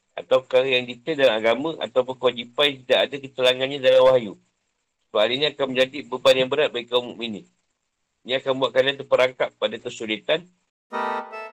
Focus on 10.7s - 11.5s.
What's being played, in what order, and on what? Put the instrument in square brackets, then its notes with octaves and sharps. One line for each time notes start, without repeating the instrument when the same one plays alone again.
[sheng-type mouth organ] A3 B3 G4 A4 A#4 D#5
A4 E5